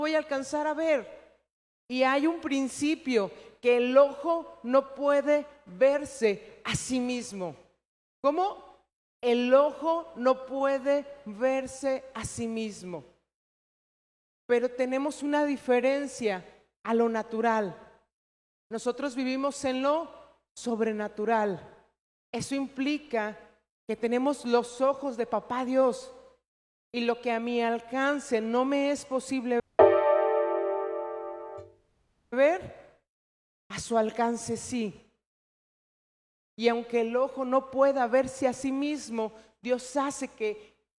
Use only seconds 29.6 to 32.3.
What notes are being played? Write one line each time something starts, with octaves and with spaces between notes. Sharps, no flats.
F4 G4 A4 D5 D#5